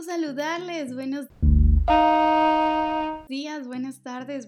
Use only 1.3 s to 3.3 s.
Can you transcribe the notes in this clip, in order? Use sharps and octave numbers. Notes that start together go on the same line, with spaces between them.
G1 D2
D#4 F5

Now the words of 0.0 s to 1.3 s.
saludarles. Buenos